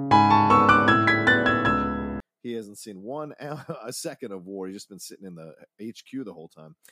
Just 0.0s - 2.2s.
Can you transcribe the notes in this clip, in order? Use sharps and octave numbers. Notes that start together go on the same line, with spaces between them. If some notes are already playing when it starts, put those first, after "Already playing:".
Already playing: C#3
G#2 G#5 B5
A5 C#6
B3 C#6 E6
D6 F#6
A2 E6 G#6
G#6 B6
B3 F#6 A6
E6 G#6
C#2 E6 G#6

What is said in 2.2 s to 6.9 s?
He hasn't seen one a second of war. He's just been sitting in the HQ the whole time.